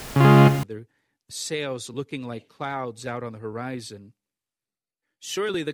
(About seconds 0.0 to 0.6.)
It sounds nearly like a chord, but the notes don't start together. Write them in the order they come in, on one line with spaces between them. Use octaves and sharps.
C#3 F4 G#3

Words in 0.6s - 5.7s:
their sails looking like clouds out on the horizon. Surely the